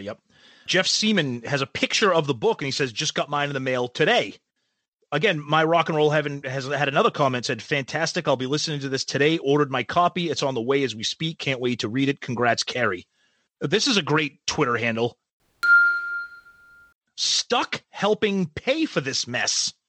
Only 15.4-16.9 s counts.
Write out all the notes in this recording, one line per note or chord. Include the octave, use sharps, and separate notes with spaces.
F6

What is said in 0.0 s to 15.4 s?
Yep. Jeff Seaman has a picture of the book and he says, Just got mine in the mail today. Again, my rock and roll heaven has had another comment said, Fantastic. I'll be listening to this today. Ordered my copy. It's on the way as we speak. Can't wait to read it. Congrats, Carrie. This is a great Twitter handle.